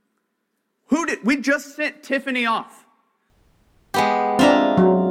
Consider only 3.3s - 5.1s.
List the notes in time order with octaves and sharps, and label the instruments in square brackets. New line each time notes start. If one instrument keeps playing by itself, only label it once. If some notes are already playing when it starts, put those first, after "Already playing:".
[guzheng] G#3 B3 G4
[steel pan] C4 D4 [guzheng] F4 E5 A#5
[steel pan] F#3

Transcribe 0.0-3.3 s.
Who did we just sent Tiffany off?